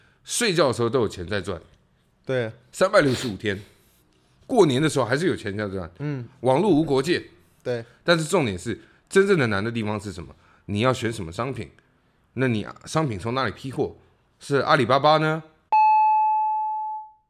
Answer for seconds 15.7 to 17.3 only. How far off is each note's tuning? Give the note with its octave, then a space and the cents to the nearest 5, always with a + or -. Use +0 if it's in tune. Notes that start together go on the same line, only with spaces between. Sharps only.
A5 -35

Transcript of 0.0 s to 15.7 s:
睡觉的时候都有钱在赚。对，三百六十五天，过年的时候还是有钱在赚。嗯，网络无国界。对，但是重点是，真正的难的地方是什么？你要选什么商品？那你商品从哪里批货？是阿里巴巴呢，